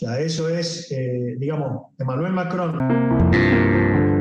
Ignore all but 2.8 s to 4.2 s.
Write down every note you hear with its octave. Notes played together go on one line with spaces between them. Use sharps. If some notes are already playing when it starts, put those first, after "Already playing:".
Already playing: C3
A#3
C2
F2
G2 F3
A#3
F3
D3